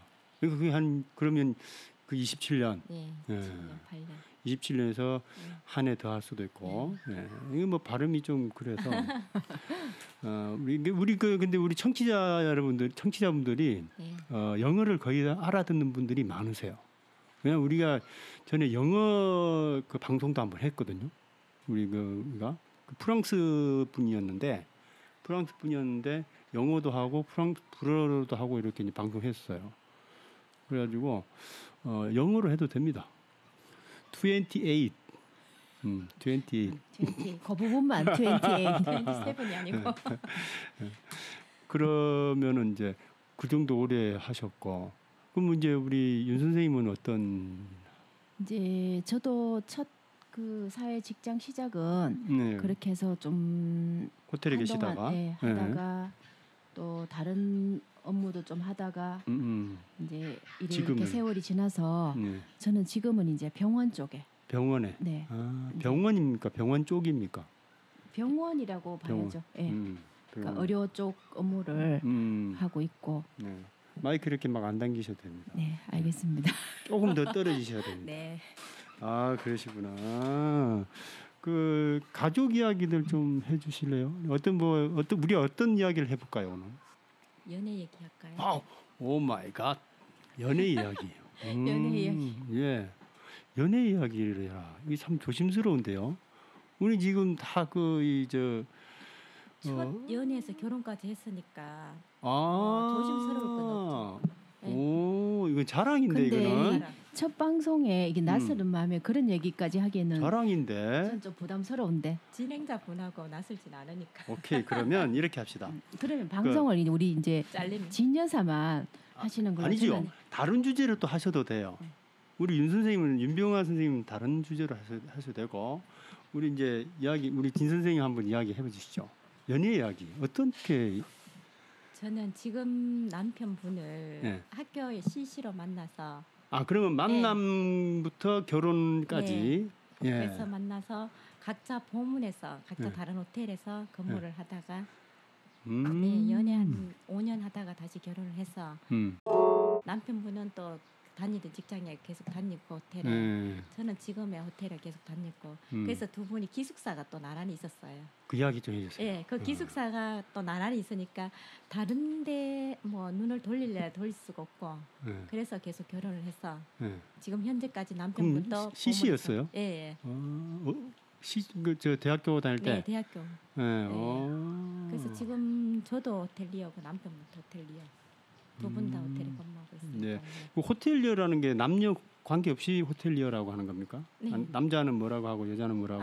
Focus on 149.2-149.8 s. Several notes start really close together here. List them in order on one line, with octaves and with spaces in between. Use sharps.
A3 G#3 F#3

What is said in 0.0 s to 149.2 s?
그러니까 그게 한 그러면 그 27년 네, 예. 7년, 8년. 27년에서 네. 한해 더 할 수도 있고 예. 이거 뭐 발음이 좀 그래서 어 우리 우리 그 근데 우리 청취자 여러분들 청취자분들이 네. 어, 영어를 거의 다 알아듣는 분들이 많으세요. 왜냐 면 우리가 전에 영어 그 방송도 한번 했거든요. 우리 그가 그 프랑스 분이었는데 프랑스 분이었는데 영어도 하고 프랑스 불어도 하고 이렇게 이제 방송했어요. 그래가지고 어, 영어로 해도 됩니다. 28. 음, 28. 20, 그 부분만 28. 27이 아니고. 그러면은 이제 그 정도 오래 하셨고 그럼 이제 우리 윤 선생님은 어떤? 이제 저도 첫 그 사회 직장 시작은 네, 그렇게 해서 좀 호텔에 계시다가? 예, 하다가 또 다른 업무도 좀 하다가 음, 이제 이렇게? 세월이 지나서 음, 네. 저는 지금은 이제 병원 쪽에 병원에 네 아, 병원입니까 병원 쪽입니까 병원이라고 병원. 봐야죠. 예. 음, 그러니까. 의료 쪽 업무를 음, 하고 있고 네. 마이크 이렇게 막 안 당기셔도 됩니다 네 알겠습니다. 조금 더 떨어지셔야 됩니다 네. 아 그러시구나 그 가족 이야기들 좀 해주실래요 어떤 뭐 어떤 우리 어떤 이야기를 해볼까요 오늘 연애 얘기할까요? 아우, oh my god. 연애 이야기예요. 음, 연애 이야기. 예. 연애 이야기를 해라. 이게 참 조심스러운데요. 우리 지금 다그첫 어. 연애에서 결혼까지 했으니까 아. 어, 조심스러울 건 없죠. 네. 오, 이건 자랑인데 이거는 사람. 첫 방송에 이게 낯설은 마음에 그런 얘기까지 하기에는 자랑인데. 전좀 부담스러운데 진행자 분하고 낯설진 않으니까 오케이. 그러면 이렇게 합시다. 그러면 방송을 이제 우리 이제 잘림 진여사만 하시는 걸로 아니죠. 저는 다른 주제로 또 하셔도 돼요. 우리 윤 선생님은 윤병화 선생님 다른 주제로 하셔, 하셔도 되고 우리 이제 이야기 우리 진 선생님 한번 이야기 해보시죠. 연애 이야기 어떻게 저는 지금 남편분을 네. 학교에 CC로 만나서 아 그러면 만남부터 결혼까지 예. 그래서 만나서 각자 보문에서 각자 예. 다른 호텔에서 근무를 하다가 음. 네, 연애 한 5년 하다가 다시 결혼을 해서 음.